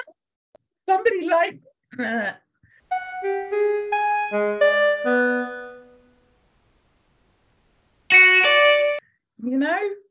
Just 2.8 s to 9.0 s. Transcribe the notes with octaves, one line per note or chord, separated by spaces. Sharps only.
F#5
G4
G#4
G#5
G#3
D5
B3
F#4 A#6 C#7
D5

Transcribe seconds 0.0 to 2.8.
somebody like eh.